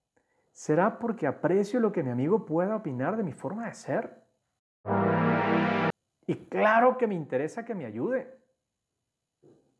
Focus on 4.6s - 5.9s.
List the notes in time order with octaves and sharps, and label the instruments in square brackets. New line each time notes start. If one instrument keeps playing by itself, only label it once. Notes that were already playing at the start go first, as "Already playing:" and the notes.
[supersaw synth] G#2 E3 G3 A#3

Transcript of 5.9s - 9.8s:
Y claro que me interesa que me ayude.